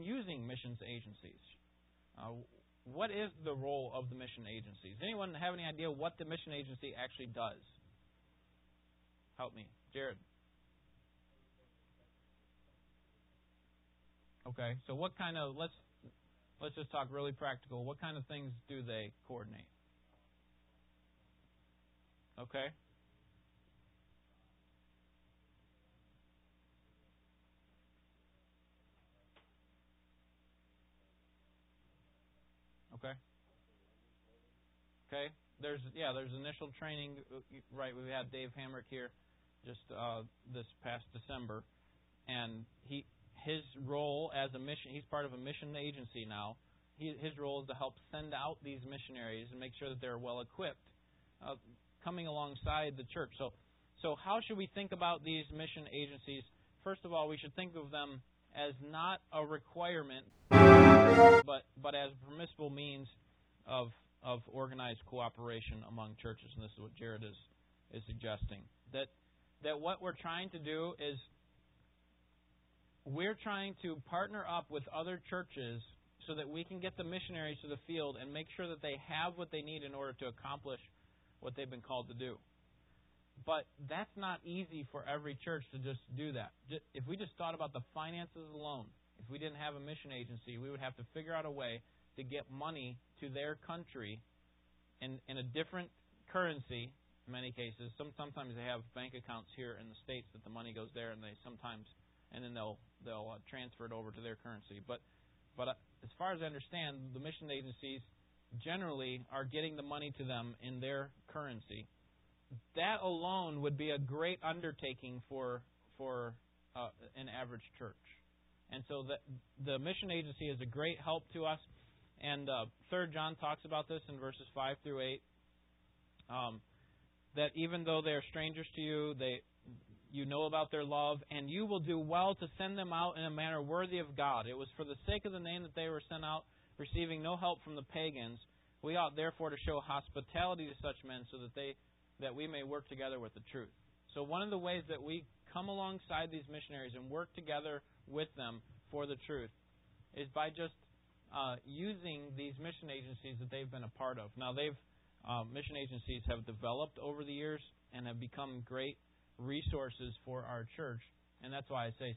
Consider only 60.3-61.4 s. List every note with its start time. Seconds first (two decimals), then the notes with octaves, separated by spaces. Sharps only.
60.51 F2 G#2 C#4 G4 E5 D6
61.06 A#4 F5